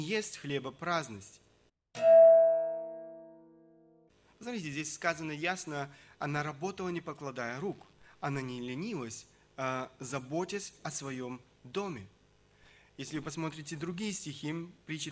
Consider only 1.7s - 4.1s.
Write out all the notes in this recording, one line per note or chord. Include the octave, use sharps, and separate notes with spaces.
E3 A#3 E5